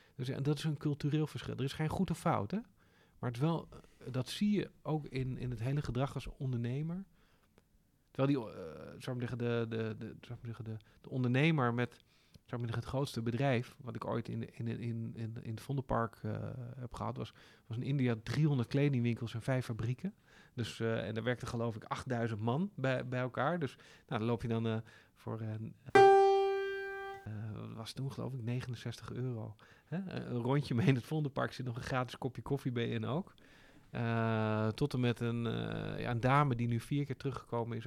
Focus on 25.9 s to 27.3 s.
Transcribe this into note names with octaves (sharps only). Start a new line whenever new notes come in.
G4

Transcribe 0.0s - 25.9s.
Dus en dat is een cultureel verschil. Er is geen goed of fout, hè? Maar het wel, dat zie je ook in, in het hele gedrag als ondernemer. Terwijl die, eh, zou zeggen, de, de, de, zou zeggen, de, de ondernemer met zou zeggen, het grootste bedrijf, wat ik ooit in, in, in, in, in, het Vondelpark eh, heb gehad, was, was in India 300 kledingwinkels en vijf fabrieken. Dus, eh, en daar werkte geloof ik 8000 man bij, bij elkaar. Dus nou, dan loop je dan voor,